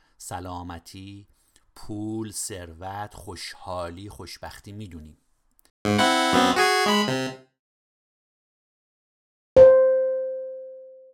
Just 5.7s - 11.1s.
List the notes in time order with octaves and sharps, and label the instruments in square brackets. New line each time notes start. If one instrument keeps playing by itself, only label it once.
[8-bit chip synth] G#2
C4 E4 F#5
F#2 B3 C4
F#4 G#4 G#5
G#3 B5
C3
[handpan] C5